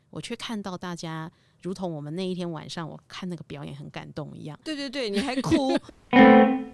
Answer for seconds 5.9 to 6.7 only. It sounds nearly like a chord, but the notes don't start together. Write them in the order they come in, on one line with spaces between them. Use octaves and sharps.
B3 C4 A3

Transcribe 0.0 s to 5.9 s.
我却看到大家如同我们那一天晚上我看那个表演很感动一样。对对对，你还哭？